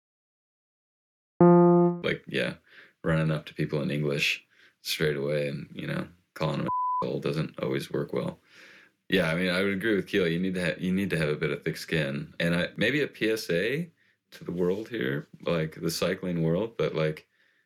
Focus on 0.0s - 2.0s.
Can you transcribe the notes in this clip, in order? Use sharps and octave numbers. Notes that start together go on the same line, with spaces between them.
F3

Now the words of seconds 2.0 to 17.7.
like yeah, running up to people in English straight away and you know calling them a doesn't always work well. Yeah, I mean, I would agree with Kiel. You need to have you need to have a bit of thick skin, and I, maybe a PSA to the world here, like the cycling world. But like,